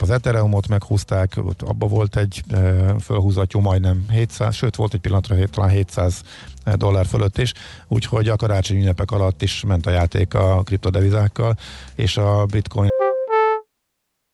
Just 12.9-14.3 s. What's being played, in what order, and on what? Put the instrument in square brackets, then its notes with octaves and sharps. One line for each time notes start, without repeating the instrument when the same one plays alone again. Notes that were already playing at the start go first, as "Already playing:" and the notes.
Already playing: [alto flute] C5
[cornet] G4
A4